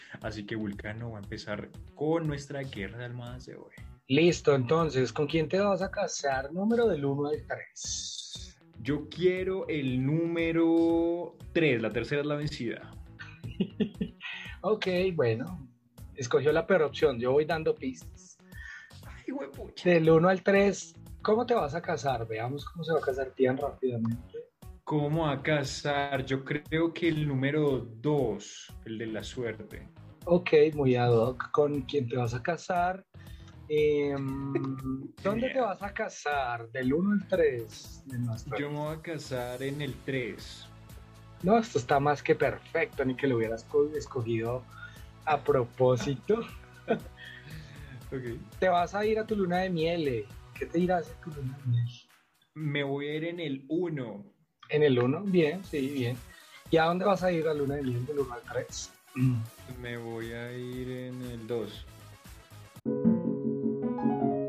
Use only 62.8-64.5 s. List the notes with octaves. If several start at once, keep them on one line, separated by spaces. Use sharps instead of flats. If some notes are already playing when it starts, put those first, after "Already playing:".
C#3 B4
F3
C#3
C#3
C#3
B3
C#3 G#5
F#5
C#3 F5
D#5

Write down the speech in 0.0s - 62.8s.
Así que Vulcano va a empezar con nuestra guerra de almohadas de hoy. Listo, entonces, ¿con quién te vas a casar? Número del 1 al 3. Yo quiero el número 3, la tercera es la vencida. Ok, bueno. Escogió la peor opción. Yo voy dando pistas. Ay. Del 1 al 3, ¿cómo te vas a casar? Veamos cómo se va a casar Tian rápidamente. ¿Cómo a casar? Yo creo que el número 2, el de la suerte. Ok, muy ad hoc. ¿Con quién te vas a casar? Em, ¿Dónde te vas a casar? Del 1 al 3. Yo me voy a casar en el 3. No, esto está más que perfecto, ni que lo hubieras co- escogido a propósito. Ok. Te vas a ir a tu luna de miel. ¿Qué te irás a tu luna de miel? Me voy a ir en el 1. En el 1, bien, sí, bien. ¿Y a dónde vas a ir a la luna de miel del 1 al 3? Me voy a ir en el 2.